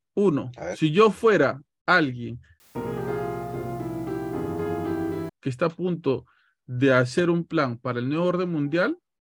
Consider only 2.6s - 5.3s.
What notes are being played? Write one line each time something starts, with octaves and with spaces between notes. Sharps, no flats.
C2 A#2 F3 A#4
G#4
G4
F4 G#4
C2 A#2 F3 F4
E4
E4 G4
G1 F2 E3 F4 G#4
F4 G#4
G#4
E4 G4
E3 E4